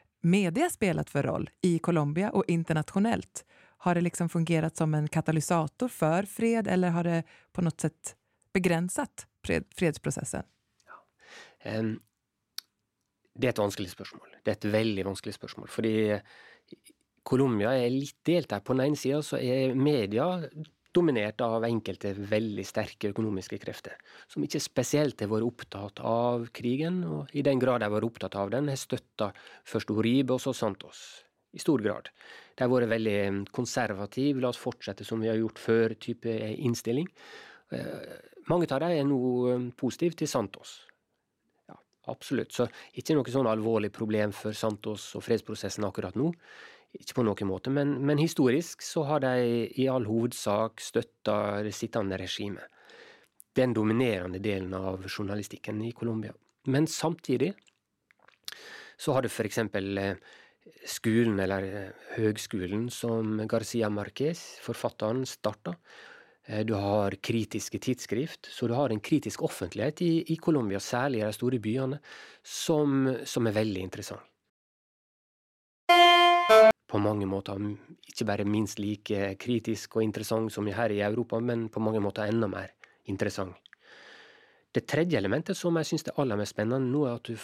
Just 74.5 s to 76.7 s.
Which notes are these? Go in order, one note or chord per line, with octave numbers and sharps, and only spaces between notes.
F4
A3